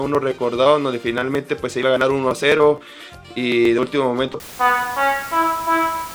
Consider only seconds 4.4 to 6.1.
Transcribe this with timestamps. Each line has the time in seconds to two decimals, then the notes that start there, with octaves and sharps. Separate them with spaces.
4.60 B3
4.97 C#4
5.32 E4
5.67 E4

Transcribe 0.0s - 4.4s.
a 1 recordado donde finalmente pues se iba a ganar 1 a 0 y de último momento